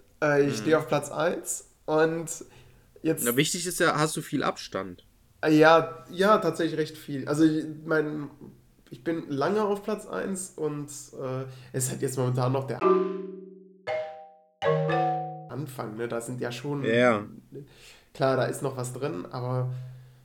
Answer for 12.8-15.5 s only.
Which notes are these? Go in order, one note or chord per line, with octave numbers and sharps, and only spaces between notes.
F#3 D4 E4 F#4 G4
B4 D#5 G5
D#3 A#4 C#5 D#5 G5
E4 B4 C5 F#5